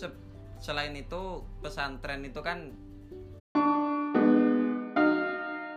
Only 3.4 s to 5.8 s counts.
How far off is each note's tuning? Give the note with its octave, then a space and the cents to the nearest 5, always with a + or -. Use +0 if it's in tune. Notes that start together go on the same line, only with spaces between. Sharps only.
D4 +0 C#6 +40
G#3 +0 B3 +0 D4 +45
D#4 -25 F#4 +0 F5 +0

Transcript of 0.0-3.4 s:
se selain itu pesantren itu kan